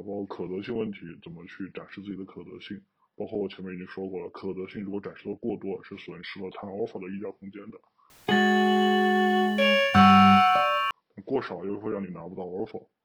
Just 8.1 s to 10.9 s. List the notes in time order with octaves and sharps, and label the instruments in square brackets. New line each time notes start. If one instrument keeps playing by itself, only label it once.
[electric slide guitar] G#3 G#4 [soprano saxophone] F#4 [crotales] A6 F#7
[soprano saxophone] C#5 [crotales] D7 F7
[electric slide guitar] G2 G3 [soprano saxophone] F#5 [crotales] C#6 E6 G6
[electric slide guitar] D5